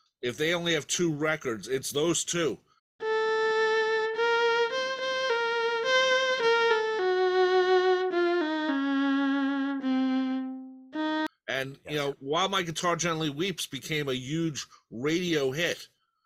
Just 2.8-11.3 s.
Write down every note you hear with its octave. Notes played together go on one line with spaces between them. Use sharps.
A4
A#4
C5
C5
A#4
C5
A#4
A4
F#4
F4
D#4
C#4
C4
D#4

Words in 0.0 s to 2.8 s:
if they only have two records, it's those two.